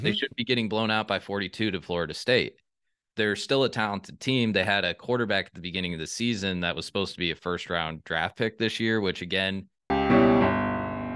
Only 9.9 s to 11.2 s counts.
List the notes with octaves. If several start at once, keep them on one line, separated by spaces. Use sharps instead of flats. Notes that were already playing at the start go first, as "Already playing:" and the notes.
Already playing: C#2 G4
B2 G3 C#4 E4
G1